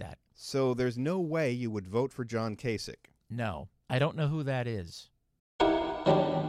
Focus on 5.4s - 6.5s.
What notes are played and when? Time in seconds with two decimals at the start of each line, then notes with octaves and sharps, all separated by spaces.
5.60 D#4 E4 G4 A#4 F5 F#5
6.06 D#3 F#3 G3 D4 G4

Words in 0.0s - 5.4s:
that. So there's no way you would vote for John Kasich. No, I don't know who that is.